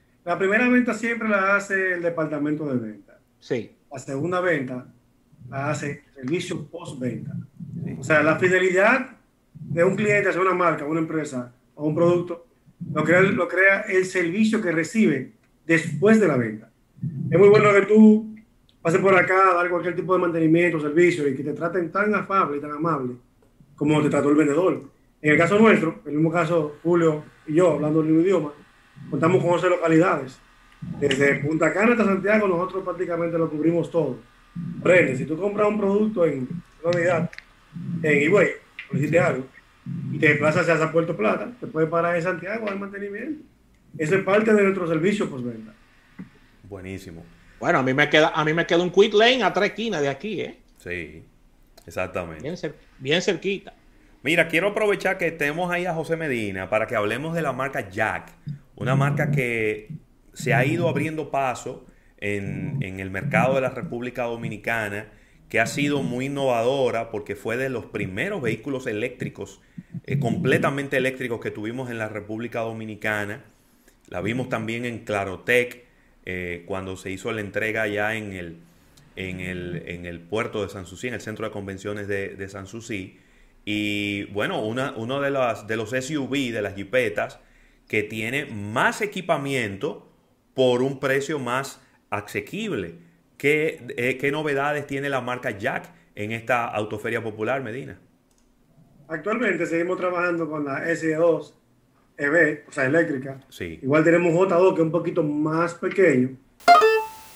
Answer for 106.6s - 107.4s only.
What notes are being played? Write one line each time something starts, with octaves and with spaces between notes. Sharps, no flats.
F5
D#5
A4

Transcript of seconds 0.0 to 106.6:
La primera venta siempre la hace el departamento de venta. Sí. La segunda venta la hace servicio postventa. O sea, la fidelidad de un cliente hacia una marca, una empresa o un producto lo crea, lo crea el servicio que recibe después de la venta. Es muy bueno que tú pases por acá a dar cualquier tipo de mantenimiento, servicio y que te traten tan afable y tan amable como te trató el vendedor. En el caso nuestro, en el mismo caso Julio y yo, hablando el mismo idioma, contamos con 11 localidades. Desde Punta Cana hasta Santiago, nosotros prácticamente lo cubrimos todo. Prende, si tú compras un producto en una unidad, en eBay, por decirte algo, y te desplazas hacia Puerto Plata, te puedes parar en Santiago al mantenimiento. Eso es parte de nuestro servicio postventa. Buenísimo. Bueno, a mí me queda, a mí me queda un quick lane a tres esquinas de aquí, ¿eh? Sí, exactamente. Bien, bien cerquita. Mira, quiero aprovechar que tenemos ahí a José Medina para que hablemos de la marca Jack, una marca que se ha ido abriendo paso en, el mercado de la República Dominicana, que ha sido muy innovadora porque fue de los primeros vehículos eléctricos, eh, completamente eléctricos que tuvimos en la República Dominicana. La vimos también en Clarotec, eh, cuando se hizo la entrega ya en el, puerto de Sanssouci, en el centro de convenciones de, de Sanssouci. Y bueno, una, uno de, las, de los SUV, de las jipetas, que tiene más equipamiento por un precio más asequible. ¿Qué, eh, ¿Qué, novedades tiene la marca Jack en esta autoferia popular, Medina? Actualmente seguimos trabajando con la S2 EV, o sea, eléctrica. Sí. Igual tenemos J2, que es un poquito más pequeño,